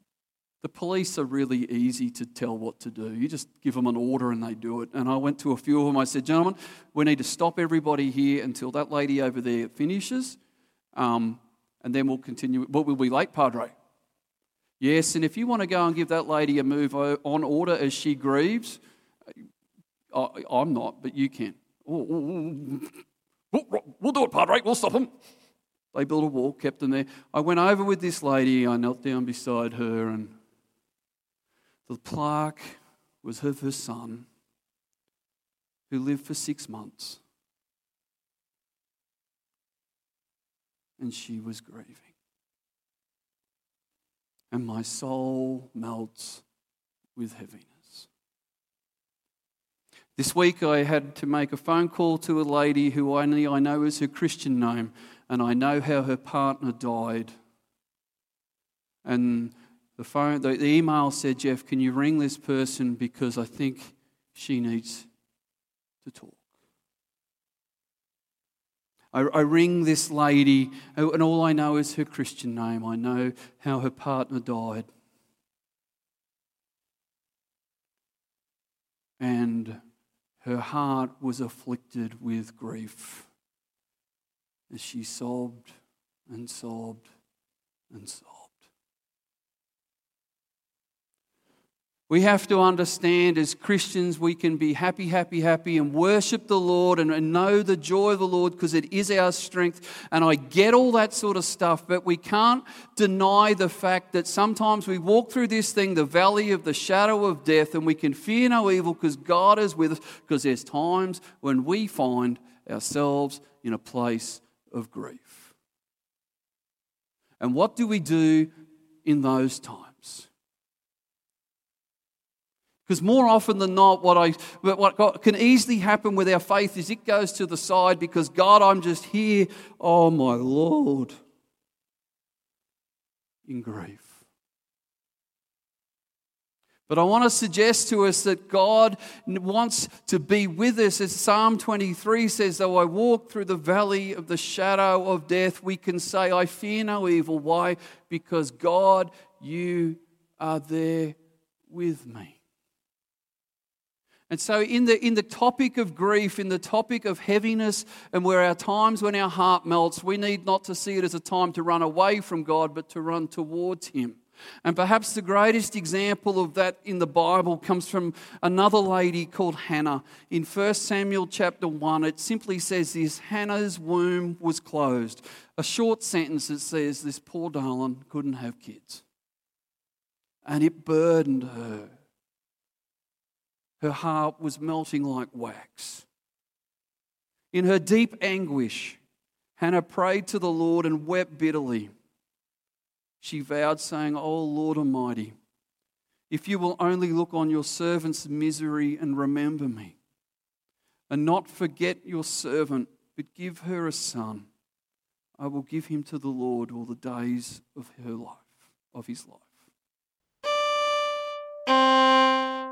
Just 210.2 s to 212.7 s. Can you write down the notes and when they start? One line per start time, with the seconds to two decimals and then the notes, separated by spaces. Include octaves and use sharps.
210.45 D5
211.67 C4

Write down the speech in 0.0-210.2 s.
the police are really easy to tell what to do. You just give them an order and they do it. And I went to a few of them. I said, Gentlemen, we need to stop everybody here until that lady over there finishes. Um, and then we'll continue. But we'll be late, Padre. Yes, and if you want to go and give that lady a move on order as she grieves, I, am not, but you can. We'll do it, Padre. We'll stop them. They built a wall, kept them there. I went over with this lady. I knelt down beside her, and the plaque was her son, who lived for six months. And she was grieving. And my soul melts with heaviness. This week I had to make a phone call to a lady who only I know is her Christian name, and I know how her partner died. And the, phone, the, email said, Jeff, can you ring this person because I think she needs to talk. I, I, ring this lady, and all I know is her Christian name. I know how her partner died. And her heart was afflicted with grief as she sobbed and sobbed and sobbed. We have to understand as Christians, we can be happy, happy, happy and worship the Lord and, and know the joy of the Lord because it is our strength. And I get all that sort of stuff, but we can't deny the fact that sometimes we walk through this thing, the valley of the shadow of death, and we can fear no evil because God is with us. Because there's times when we find ourselves in a place of grief. And what do we do in those times? Because more often than not, what, I, what can easily happen with our faith is it goes to the side because, God, I'm just here. Oh, my Lord. In grief. But I want to suggest to us that God wants to be with us. As Psalm 23 says, though I walk through the valley of the shadow of death, we can say, I fear no evil. Why? Because God, you are there with me. And so, in the, in the topic of grief, in the topic of heaviness, and where our times when our heart melts, we need not to see it as a time to run away from God, but to run towards Him. And perhaps the greatest example of that in the Bible comes from another lady called Hannah. In 1 Samuel chapter 1, it simply says this Hannah's womb was closed. A short sentence that says this poor darling couldn't have kids. And it burdened her. Her heart was melting like wax. In her deep anguish, Hannah prayed to the Lord and wept bitterly. She vowed, saying, O Lord Almighty, if you will only look on your servant's misery and remember me, and not forget your servant, but give her a son, I will give him to the Lord all the days of her life, of his life.